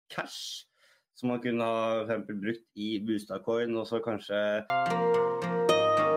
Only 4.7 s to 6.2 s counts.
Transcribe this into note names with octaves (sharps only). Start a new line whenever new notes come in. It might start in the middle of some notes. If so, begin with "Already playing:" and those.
Already playing: C3 F5
F3 A#3
C3
F3 A#3
G#2 D#5
D#3 A#3 C#4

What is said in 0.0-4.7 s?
cash? Som man kunne ha for eksempel brukt i bostadcoin, og så kanskje